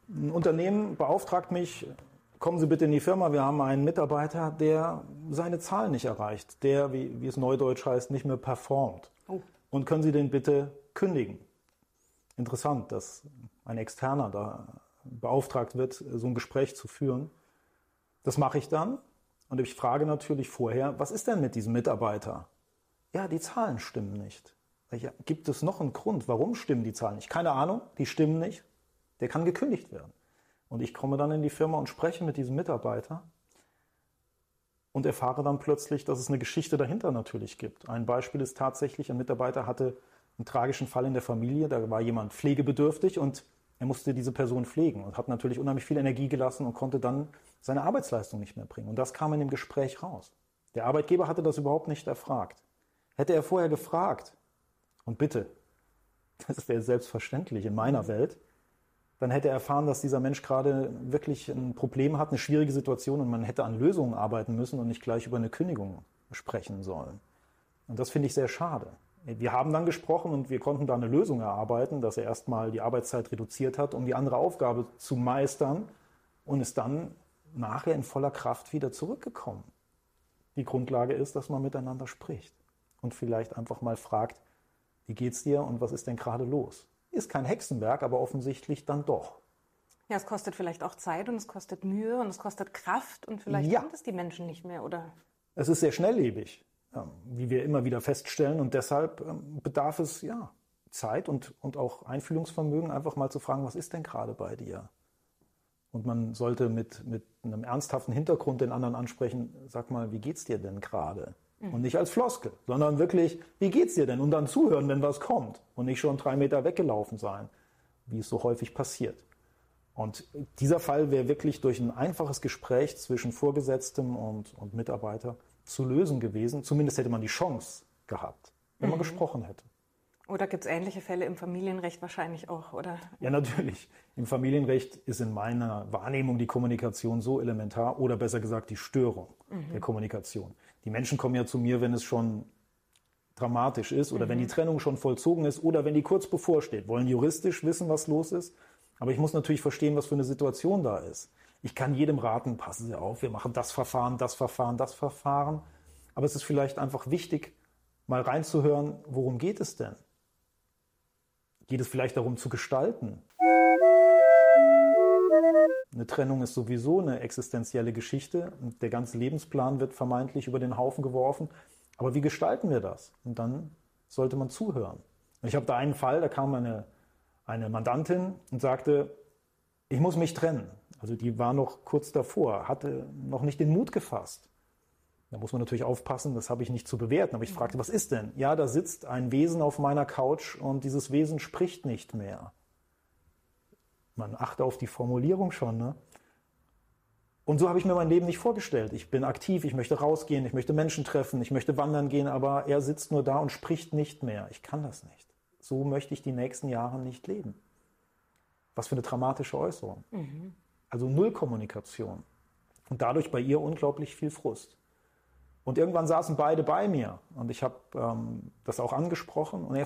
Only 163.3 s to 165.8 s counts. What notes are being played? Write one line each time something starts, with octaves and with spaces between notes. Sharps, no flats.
E4 C5 F#5
F#4 E5
C5
C#4
F#4 A4
E4 D#5
E5
D#5
C5